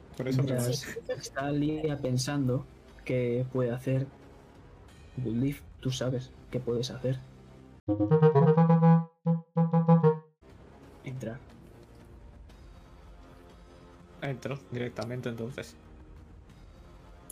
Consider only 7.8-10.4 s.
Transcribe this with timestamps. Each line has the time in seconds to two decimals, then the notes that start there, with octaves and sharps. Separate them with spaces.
7.88 G#2
7.99 G#2
8.10 D#3
8.22 D#3
8.35 C#3
8.41 E3
8.45 D#3
8.57 E3
8.69 E3
8.80 E3
9.26 E3
9.56 E3
9.73 E3
9.88 E3
10.03 D#3